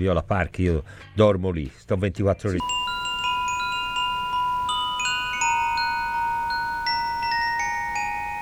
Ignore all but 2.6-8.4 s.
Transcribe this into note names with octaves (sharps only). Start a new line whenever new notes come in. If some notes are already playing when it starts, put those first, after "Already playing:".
Already playing: B5
F7
F6
F7
F7
B5 D#7
D#7
F6
F7
B5 F7
B5
D#6 F#7
D#7
F#6 F7
C#7
A#5 D#7
F#6
A#5
F#6
A#5 B6
A#5 B6
A#6
B6
G#5 C#7
G#5 D#7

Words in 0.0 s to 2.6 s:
Viola Park io dormo lì, sto 24 ore